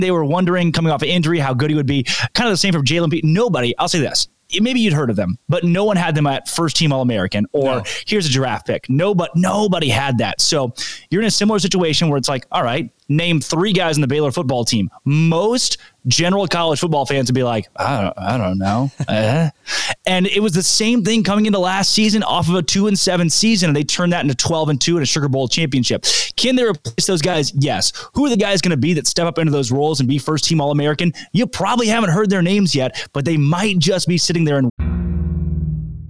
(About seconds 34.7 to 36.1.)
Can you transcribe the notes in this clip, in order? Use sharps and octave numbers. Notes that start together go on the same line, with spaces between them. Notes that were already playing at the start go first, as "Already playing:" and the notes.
A#1 D#2 A#2 D#3